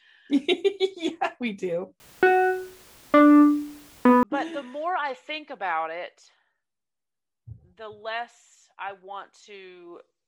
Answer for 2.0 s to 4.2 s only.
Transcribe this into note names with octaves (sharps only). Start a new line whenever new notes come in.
F#4
D4
B3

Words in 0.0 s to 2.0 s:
yeah, we do.